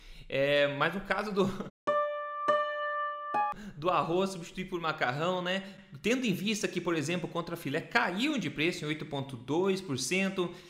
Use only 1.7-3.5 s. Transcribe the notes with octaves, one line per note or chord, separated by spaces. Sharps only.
D5
D5
G#5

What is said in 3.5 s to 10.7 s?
do arroz substituir por macarrão, né? Tendo em vista que, por exemplo, contra filé caiu de preço em 8,2%,